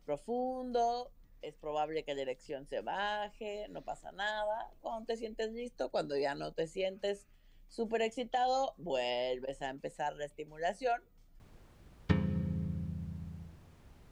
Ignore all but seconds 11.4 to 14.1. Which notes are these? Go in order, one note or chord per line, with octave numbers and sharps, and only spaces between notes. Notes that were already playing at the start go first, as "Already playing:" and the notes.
E2 G2 C#3 F3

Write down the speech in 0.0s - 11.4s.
profundo, es probable que la erección se baje, no pasa nada. Cuando te sientes listo, cuando ya no te sientes súper excitado, vuelves a empezar la estimulación